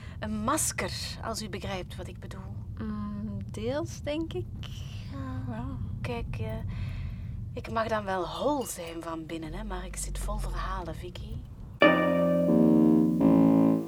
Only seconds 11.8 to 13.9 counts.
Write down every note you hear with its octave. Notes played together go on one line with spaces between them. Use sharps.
F2 D#4 D5
D#2
A1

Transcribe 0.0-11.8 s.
een masker, als u begrijpt wat ik bedoel. Deels, denk ik. Ja. Kijk, eh, ik mag dan wel hol zijn van binnen, hè, maar ik zit vol verhalen, Vicky.